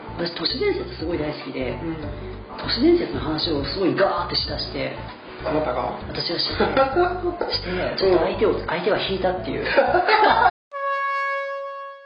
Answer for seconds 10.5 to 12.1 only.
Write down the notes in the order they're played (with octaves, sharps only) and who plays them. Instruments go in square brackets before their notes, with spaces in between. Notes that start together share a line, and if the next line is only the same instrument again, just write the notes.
[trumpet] C#5